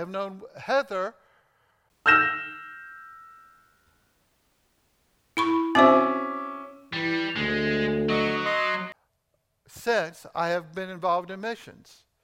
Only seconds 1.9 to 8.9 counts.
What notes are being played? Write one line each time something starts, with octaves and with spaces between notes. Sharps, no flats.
E6 F6 G6 A#6 E7
E4 B5 C#6
C4 C#4 F#4 C5 E5 D6
E3 G3
D2 G#3
F#3 D#5 C#6
D#5 C6